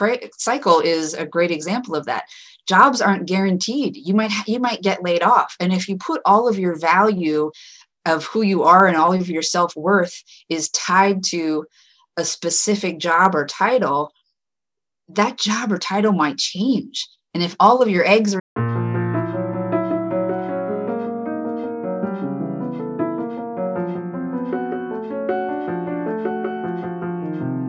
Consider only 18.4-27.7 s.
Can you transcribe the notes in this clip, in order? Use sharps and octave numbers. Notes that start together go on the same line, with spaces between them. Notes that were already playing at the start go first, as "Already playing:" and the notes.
A#2
F3
F3
E4
F#3
F#3
E4
E4
F#3
F#4
C#4
G#3
A#3
A#3
D#4
A#3
A#3
F#3
G3
C#3
E3
B3
A4
E4
A#3
A#3
F#3
F3
F3
C4
B3
F#4
F#4
A3
C#4
F#4
D4
F3
D4
A3
F#4
F#4
F3
F3
F3
D#3
C3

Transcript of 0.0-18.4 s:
cycle is a great example of that. Jobs aren't guaranteed. You might you might get laid off, and if you put all of your value of who you are and all of your self worth is tied to a specific job or title, that job or title might change. And if all of your eggs are